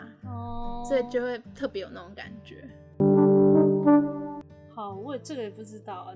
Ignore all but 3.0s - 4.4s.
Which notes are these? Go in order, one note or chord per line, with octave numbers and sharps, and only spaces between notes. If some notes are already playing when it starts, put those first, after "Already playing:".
Already playing: D3 G3
D4
D#4
D4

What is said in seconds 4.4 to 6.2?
好，我这个也不知道。